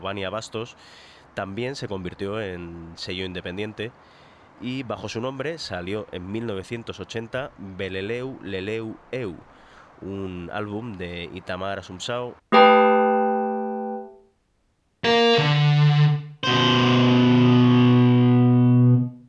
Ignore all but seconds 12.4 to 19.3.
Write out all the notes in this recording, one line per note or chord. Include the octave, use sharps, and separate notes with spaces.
A3 G4 B4 G5 A5
A#4 F5
D3
B2 C5